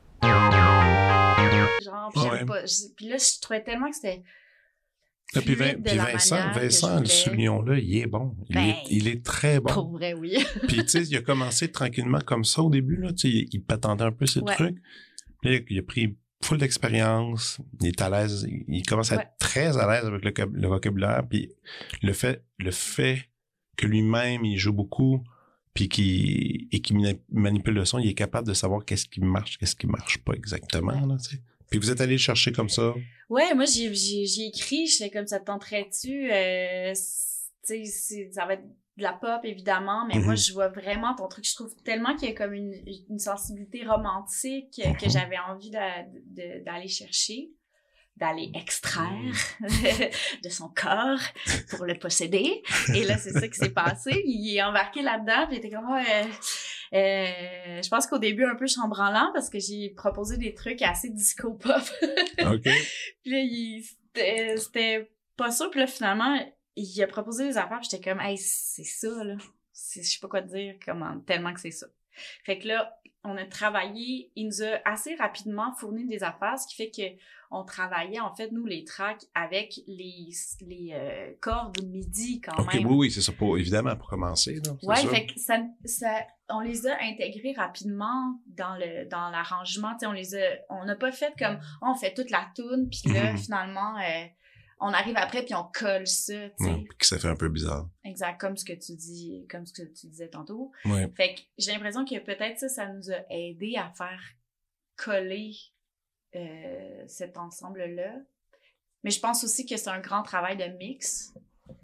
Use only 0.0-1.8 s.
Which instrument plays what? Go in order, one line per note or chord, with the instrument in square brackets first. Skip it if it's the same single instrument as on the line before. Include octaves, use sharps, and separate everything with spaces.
[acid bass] A#2 [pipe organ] G#4 C5
[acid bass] G2
G#2
[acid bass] G2 [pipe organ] G#4 C5
[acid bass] F2
G2
[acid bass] F2 [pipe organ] G4 A#4
[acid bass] G2
[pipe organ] G#4 C5
[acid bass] G#2 [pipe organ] A#4 C#5
[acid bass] G#2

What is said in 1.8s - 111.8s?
genre. Puis, j'aime Ouais. pas. Je- puis là, je trouvais tellement que c'était. Ah, puis, Vin- puis Vincent, Vincent, le voulais. soulion-là, il est bon. Il, Ben, est, il est très bon. Pour vrai, oui. Puis, tu sais, il a commencé tranquillement comme ça au début, là. Tu sais, il, il patendait un peu ses Ouais. trucs. Puis, là, il a pris full d'expérience. Il est à l'aise. Il, commence à Ouais. être très à l'aise avec le, cab- le vocabulaire. Puis, le fait, le fait que lui-même, il joue beaucoup, puis qu'il, et qu'il mani- manipule le son, il est capable de savoir qu'est-ce qui marche, qu'est-ce qui marche pas exactement, là, tu sais. Puis, vous êtes allé le chercher comme ça? Ouais, moi, j'ai, j'ai, j'ai écrit, j'étais comme ça te tenterait-tu, euh, tu sais, ça va être de la pop, évidemment, mais Mhm. moi, je vois vraiment ton truc. Je trouve tellement qu'il y a comme une, une sensibilité romantique que Mhm. j'avais envie d'aller chercher, d'aller extraire de son corps pour le posséder. Et là, c'est ça qui s'est passé. Il est embarqué là-dedans, était comme, Ah, euh, euh, je pense qu'au début, un peu chambranlant, parce que j'ai proposé des trucs assez disco-pop. OK. Puis là, il, c'était, c'était pas ça. Puis là, finalement, il a proposé des affaires. J'étais comme, hey, c'est ça, là. Je sais pas quoi te dire, comment, tellement que c'est ça. Fait que là, on a travaillé, il nous a assez rapidement fourni des affaires, ce qui fait que on travaillait, en fait, nous, les tracks avec les, les euh, cordes MIDI quand même. oui, oui, c'est ça pour, évidemment, pour commencer, là. Ouais, ça. fait que ça, ça, on les a intégrés rapidement dans le dans l'arrangement. On les a, on n'a pas fait comme on fait toute la tune puis là finalement euh, on arrive après puis on colle ça. Tu sais, Ouais, puis que ça fait un peu bizarre. exact comme ce que tu dis, comme ce que tu disais tantôt. Ouais. Fait que j'ai l'impression que peut-être ça, ça nous a aidé à faire coller euh, cet ensemble là. Mais je pense aussi que c'est un grand travail de mix.